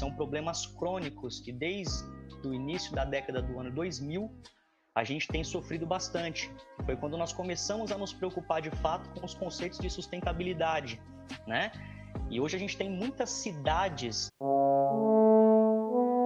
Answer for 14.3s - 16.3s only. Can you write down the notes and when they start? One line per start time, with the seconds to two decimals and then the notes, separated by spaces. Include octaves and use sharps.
14.41 C#3
14.90 A3
15.89 B3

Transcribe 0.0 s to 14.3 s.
são problemas crônicos que desde o início da década do ano 2000 a gente tem sofrido bastante. Foi quando nós começamos a nos preocupar de fato com os conceitos de sustentabilidade, né? E hoje a gente tem muitas cidades,